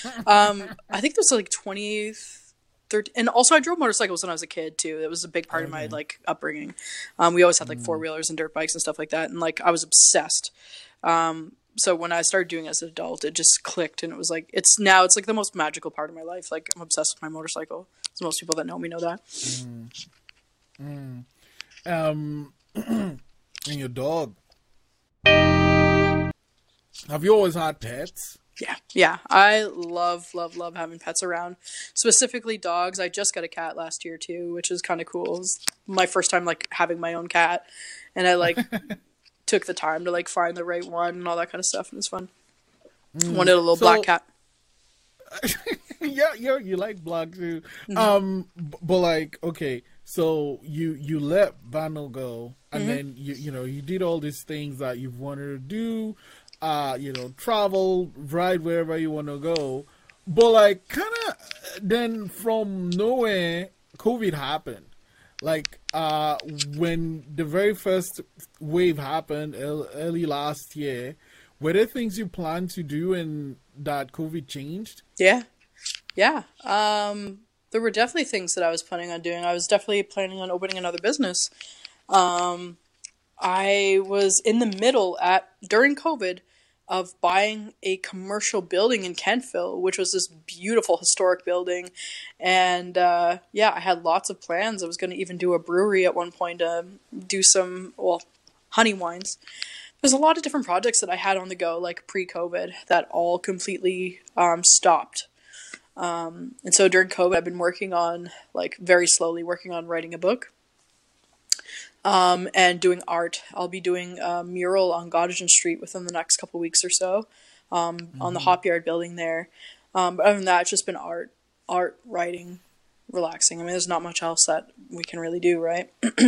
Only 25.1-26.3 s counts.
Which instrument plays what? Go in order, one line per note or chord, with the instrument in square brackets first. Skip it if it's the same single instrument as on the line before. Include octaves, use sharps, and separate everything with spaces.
[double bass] F1 D#4 [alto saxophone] G4 [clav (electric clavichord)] D#5